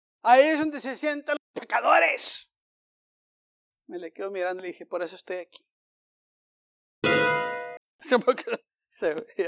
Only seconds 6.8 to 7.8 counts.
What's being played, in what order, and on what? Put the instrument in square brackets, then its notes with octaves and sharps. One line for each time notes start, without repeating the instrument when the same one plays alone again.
[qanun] B4 D#5 F5